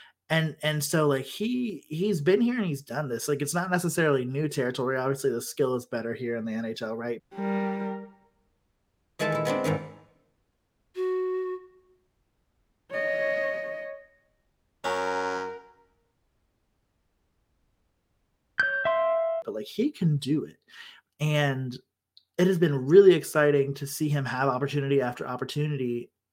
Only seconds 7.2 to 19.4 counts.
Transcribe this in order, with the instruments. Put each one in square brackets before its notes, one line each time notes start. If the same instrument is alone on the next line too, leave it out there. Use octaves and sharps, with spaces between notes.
[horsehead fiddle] G3 A#4
[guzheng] D#3 E3 G#3 A4 E5 A5
A#2 E4
G#3 B3 C4 D4
E2 G#2 D#3 E3
[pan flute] F#4
[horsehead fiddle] C#5 D#5
[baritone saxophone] F#2 [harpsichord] C#4 [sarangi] A#4
[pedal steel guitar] C#5 G6
E5 F5 C6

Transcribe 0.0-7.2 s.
And and so like he he's been here and he's done this. Like it's not necessarily new territory. Obviously the skill is better here in the NHL, right?